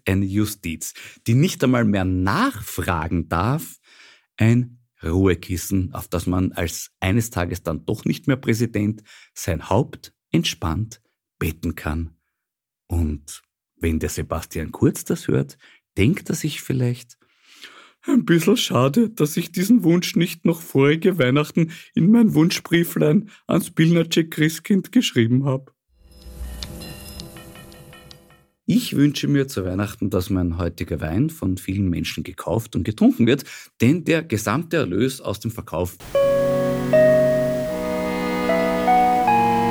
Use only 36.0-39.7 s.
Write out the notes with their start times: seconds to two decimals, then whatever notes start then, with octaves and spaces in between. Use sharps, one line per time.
36.15 C#3 F#3 B3 C#5
36.93 D#5
37.71 F#3 B3 D#4 G#4
38.49 E5
38.88 F#5
39.26 A#2 F#3 A#3 E4 G#5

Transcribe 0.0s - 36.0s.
eine Justiz, die nicht einmal mehr nachfragen darf, ein Ruhekissen, auf das man als eines Tages dann doch nicht mehr Präsident sein Haupt entspannt beten kann. Und wenn der Sebastian Kurz das hört, denkt er sich vielleicht, ein bisschen schade, dass ich diesen Wunsch nicht noch vorige Weihnachten in mein Wunschbrieflein ans Pilnacek Christkind geschrieben habe. Ich wünsche mir zu Weihnachten, dass mein heutiger Wein von vielen Menschen gekauft und getrunken wird, denn der gesamte Erlös aus dem Verkauf